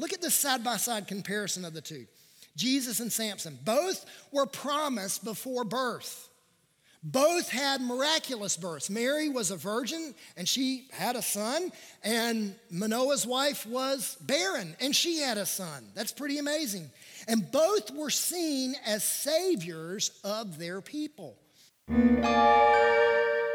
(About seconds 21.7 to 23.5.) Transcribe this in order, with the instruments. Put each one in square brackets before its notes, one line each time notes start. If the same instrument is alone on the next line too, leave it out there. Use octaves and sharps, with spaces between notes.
[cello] D#2 B3
[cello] A#4 D5 [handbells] F5 G#5 D6
[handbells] G6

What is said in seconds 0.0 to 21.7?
Look at this side by side comparison of the two Jesus and Samson. Both were promised before birth. Both had miraculous births. Mary was a virgin and she had a son, and Manoah's wife was barren and she had a son. That's pretty amazing. And both were seen as saviors of their people.